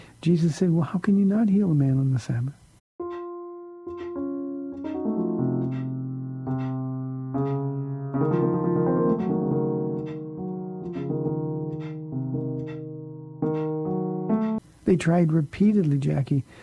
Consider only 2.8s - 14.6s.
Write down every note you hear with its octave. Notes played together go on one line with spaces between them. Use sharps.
F4
F4
F4
C#4
C#4
D#4
F#4
A3
F3
C3
C3
C#3
C#3
D#3
F3
D#3
F3
F3
D#3
C4
A#3
A3
F#3
D#3
C#3
D#3
F#3
F3
C#3
D#3
D#3
C3
D#3
D#3
F#3
A3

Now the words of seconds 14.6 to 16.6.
They tried repeatedly, Jackie,